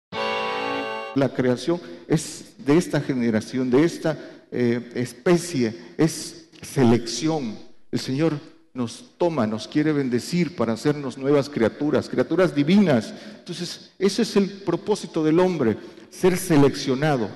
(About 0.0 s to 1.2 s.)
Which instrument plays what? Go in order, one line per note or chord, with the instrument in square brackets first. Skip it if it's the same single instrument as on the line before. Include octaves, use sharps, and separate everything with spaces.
[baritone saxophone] A3 [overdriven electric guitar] C#4 B4 [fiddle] G4 C#5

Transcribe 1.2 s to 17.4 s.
la creación es de esta generación, de esta eh, especie, es selección. El Señor nos toma, nos quiere bendecir para hacernos nuevas criaturas, criaturas divinas. Entonces, ese es el propósito del hombre, ser seleccionado.